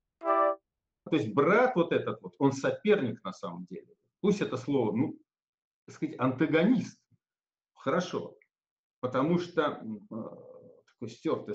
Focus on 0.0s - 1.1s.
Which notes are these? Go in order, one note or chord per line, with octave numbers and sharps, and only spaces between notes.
E4 G4 D5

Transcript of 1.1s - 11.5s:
То есть брат вот этот вот, он соперник на самом деле. Пусть это слово, ну, так сказать, антагонист. Хорошо. Потому что такое стертое